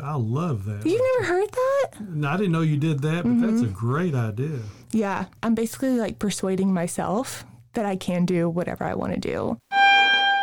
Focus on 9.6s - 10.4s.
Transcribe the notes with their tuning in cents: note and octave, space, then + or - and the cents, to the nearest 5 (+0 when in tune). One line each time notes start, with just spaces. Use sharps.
G5 +25